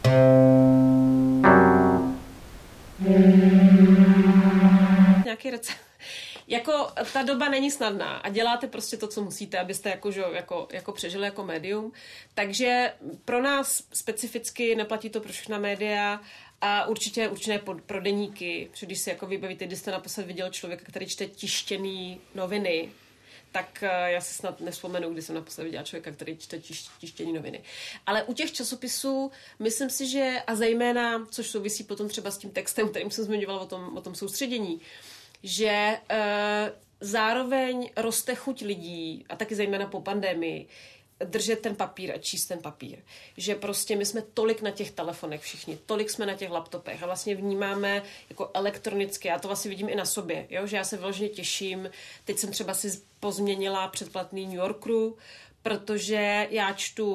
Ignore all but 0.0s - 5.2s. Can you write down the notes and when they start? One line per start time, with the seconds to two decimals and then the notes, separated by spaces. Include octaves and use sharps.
0.04 C3
1.44 F#2 F#3 G3
2.97 F#3 G3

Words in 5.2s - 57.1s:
nějaký recept. jako ta doba není snadná a děláte prostě to, co musíte, abyste jako, že, jako, jako přežili jako médium. Takže pro nás specificky neplatí to pro všechna média a určitě určené pro deníky, když si jako vybavíte, když jste naposled viděl člověka, který čte tištěný noviny, tak eh, já si snad nespomenu, kdy jsem naposledy viděla člověka, který čte tiš, tištění noviny. Ale u těch časopisů, myslím si, že a zejména, což souvisí potom třeba s tím textem, kterým jsem zmiňovala o tom, o tom soustředění, že e, zároveň roste chuť lidí, a taky zejména po pandemii, držet ten papír a číst ten papír. Že prostě my jsme tolik na těch telefonech všichni, tolik jsme na těch laptopech a vlastně vnímáme jako elektronicky, já to vlastně vidím i na sobě, jo? že já se vyloženě těším. Teď jsem třeba si pozměnila předplatný New Yorkeru, protože já čtu